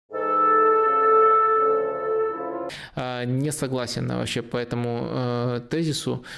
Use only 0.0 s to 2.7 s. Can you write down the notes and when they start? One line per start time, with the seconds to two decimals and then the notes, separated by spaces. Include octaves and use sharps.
0.11 G#2 E3 A4
0.85 D2 C#3 F3
1.57 D2 C#3 F3 A4
2.30 D2 C#3 F3 E4
2.48 F4